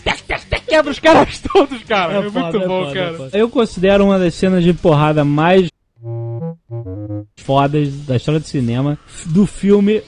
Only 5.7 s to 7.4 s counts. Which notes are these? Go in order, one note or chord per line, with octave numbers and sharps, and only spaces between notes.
A#2
E3
A#2
F#2
G#2
G#2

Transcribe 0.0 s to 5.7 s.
tec, tec, tec, quebra os caras todos, cara. É, foda, muito é bom, foda, cara. é foda. Eu considero uma das cenas de porrada mais